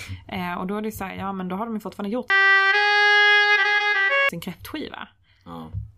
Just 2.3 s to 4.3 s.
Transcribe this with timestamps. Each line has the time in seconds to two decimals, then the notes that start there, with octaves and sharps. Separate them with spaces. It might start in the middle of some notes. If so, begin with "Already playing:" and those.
Already playing: G4
2.73 G#4
3.58 G4
3.65 G#4
3.79 G#4
3.95 G4
4.10 C#5